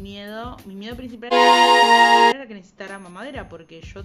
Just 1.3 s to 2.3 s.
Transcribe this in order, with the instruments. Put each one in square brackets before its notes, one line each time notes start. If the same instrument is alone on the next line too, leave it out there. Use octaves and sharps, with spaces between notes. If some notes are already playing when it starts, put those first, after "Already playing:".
Already playing: [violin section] B3 F4 G#4
A#5
A#3 F4 G#4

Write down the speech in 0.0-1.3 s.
miedo, mi miedo principal